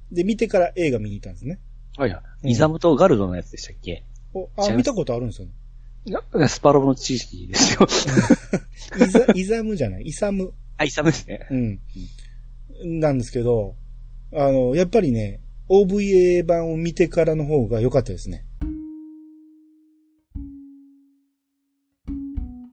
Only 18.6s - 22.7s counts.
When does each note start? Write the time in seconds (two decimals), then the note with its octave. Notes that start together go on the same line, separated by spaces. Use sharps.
18.61 D#4
20.35 C#4
22.08 C#4
22.37 B3